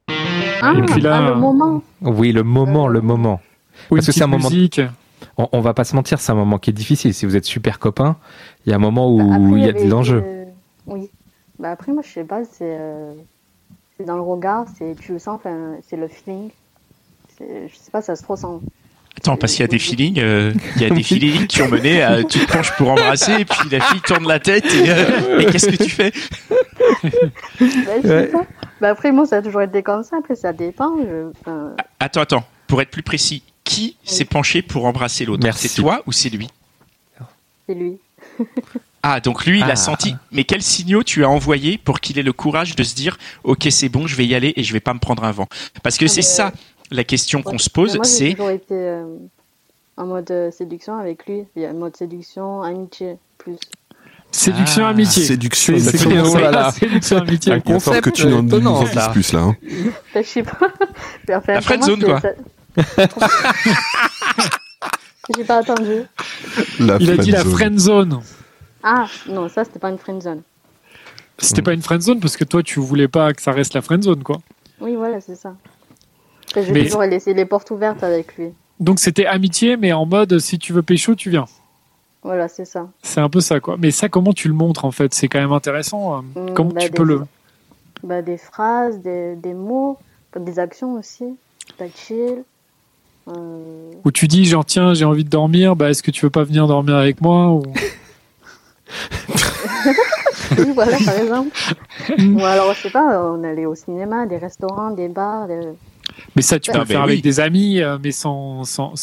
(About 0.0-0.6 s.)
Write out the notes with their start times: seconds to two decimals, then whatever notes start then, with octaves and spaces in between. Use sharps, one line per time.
0.09 D#3
0.25 F3
0.40 G3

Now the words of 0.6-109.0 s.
Ah, et puis là, ah, le moment. Oui, le moment, le moment. Ou parce que c'est un moment- musique. On, on va pas se mentir, c'est un moment qui est difficile. Si vous êtes super copains, il y a un moment où Après, il y a des enjeux. euh, Oui. Bah, après, moi, je sais pas, c'est euh, c'est dans le regard, c'est tu le sens, c'est le feeling. C'est- Je sais pas, ça se ressent. Attends, parce qu'il y a des feelings, euh, il y a des feelings qui ont mené à tu te penches pour embrasser et puis la fille tourne la tête et, euh, et qu'est-ce que tu fais? Bah, Ouais. pas. Bah, après, moi, ça a toujours été comme ça. Après, ça dépend. Je... enfin, Attends, attends. Pour être plus précis, qui s'est penché pour embrasser l'autre Merci. C'est toi ou c'est lui c'est lui. Ah, donc lui, il Ah. a senti. Mais quels signaux tu as envoyé pour qu'il ait le courage de se dire, ok, c'est bon, je vais y aller et je vais pas me prendre un vent? Parce que Ah, c'est ça la question qu'on se pose, c'est toujours été euh, en mode euh, séduction avec lui. Il y a un mode séduction, amitié, plus. Séduction, Ah, amitié. séduction, C'est- c'est Oh là là. Séduction, amitié. Un va falloir que tu Concept, en, nous étonnant, en dises ça. plus là. hein. Enfin, je sais pas. Enfin, La friendzone, c'est- quoi. J'ai pas attendu. La Il a dit la friendzone. friend zone. Ah, non, ça, c'était pas une friendzone. C'était Mm. pas une friendzone parce que toi, tu voulais pas que ça reste la friendzone, quoi. Oui, voilà, c'est ça. J'ai Mais- toujours laissé les portes ouvertes avec lui. Donc c'était amitié, mais en mode si tu veux pécho, tu viens. Voilà, c'est ça. C'est un peu ça, quoi. Mais ça, comment tu le montres, en fait? C'est quand même intéressant. euh. Mm, Comment bah, tu des- peux le. bah, Des phrases, des, des mots, des actions aussi. T'as chill. Euh, Où tu dis, genre, tiens, j'ai envie de dormir, bah, est-ce que tu veux pas venir dormir avec moi ou... Oui, voilà, par exemple. Ou alors, je sais pas, on allait au cinéma, des restaurants, des bars. des- Mais ça, tu peux Ah, le faire ben avec des amis, euh, mais sans, sans,